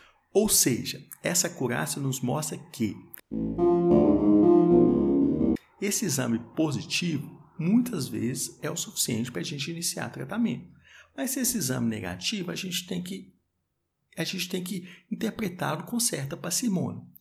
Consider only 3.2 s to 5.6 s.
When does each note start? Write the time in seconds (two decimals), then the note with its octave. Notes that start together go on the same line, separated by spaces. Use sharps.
3.31 A1
3.58 F3
3.90 D2
4.04 G#2
4.18 G#2
4.43 F3
4.70 B1
4.87 C#2
5.21 D#2
5.39 C2